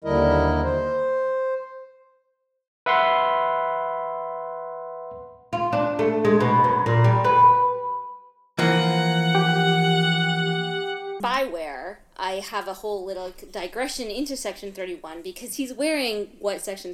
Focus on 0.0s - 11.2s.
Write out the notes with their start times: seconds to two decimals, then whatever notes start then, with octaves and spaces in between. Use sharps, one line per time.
0.04 D#2 D3 G3 E4 A#4 D#5
0.63 C5
2.86 B4 E5 F#5 B5 C6
5.53 F4
5.73 D4
5.99 A3
6.25 G#3
6.40 B2
6.64 F#2
6.86 A#2
7.04 G3
7.24 B4
8.59 E3 F3 A#3 F#5
9.35 G4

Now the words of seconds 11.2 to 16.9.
spyware, I have a whole little digression into Section 31 because he's wearing what Section